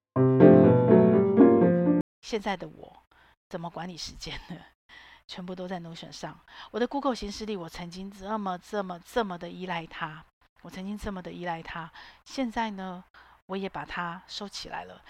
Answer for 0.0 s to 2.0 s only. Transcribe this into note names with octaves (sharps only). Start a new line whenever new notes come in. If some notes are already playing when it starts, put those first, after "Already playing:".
C3
F3 A3 D4 G4
B2
F#3 A3
G3
A#3 C#4 F4
F3
D4